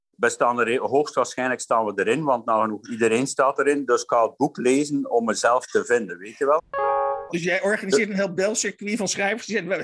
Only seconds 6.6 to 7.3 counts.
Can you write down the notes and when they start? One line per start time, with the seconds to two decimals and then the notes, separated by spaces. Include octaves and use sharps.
6.74 C#5
6.78 G#4
6.83 A#4
6.88 G5